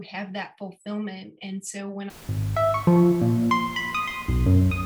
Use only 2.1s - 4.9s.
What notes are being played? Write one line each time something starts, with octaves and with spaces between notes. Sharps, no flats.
G#1
E5
C#6
F3
A#2
C6
B5
D#6
C6
B1
F#2
D#6